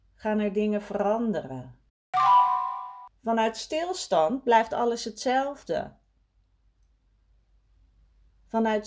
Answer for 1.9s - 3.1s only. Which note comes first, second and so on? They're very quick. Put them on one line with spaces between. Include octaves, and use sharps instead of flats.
F#5 D6 C6 G5 B5